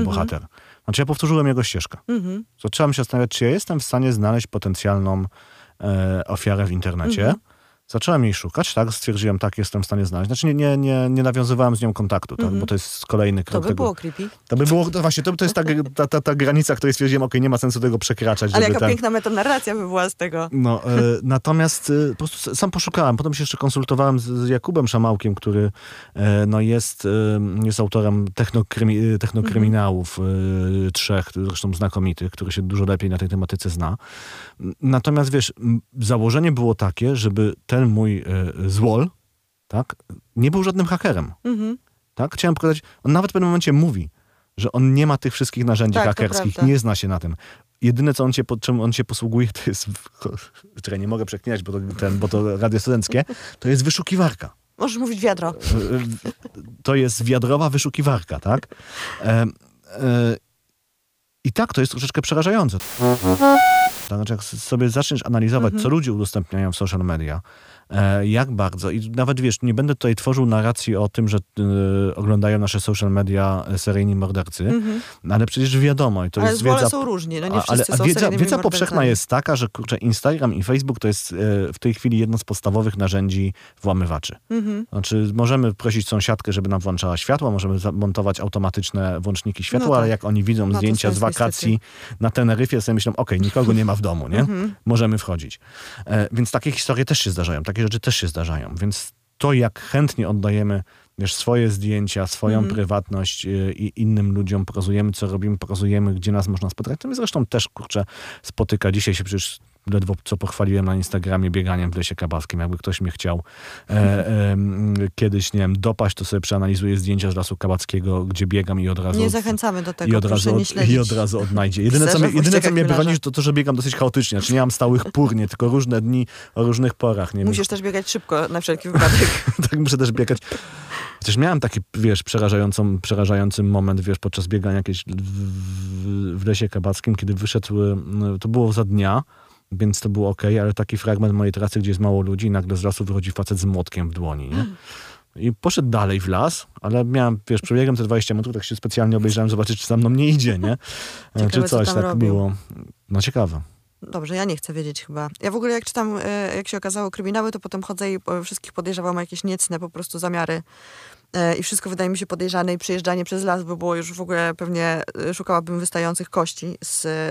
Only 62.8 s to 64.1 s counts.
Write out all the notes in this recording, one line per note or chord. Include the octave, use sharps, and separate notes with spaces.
B2
F#2
C#4
F#5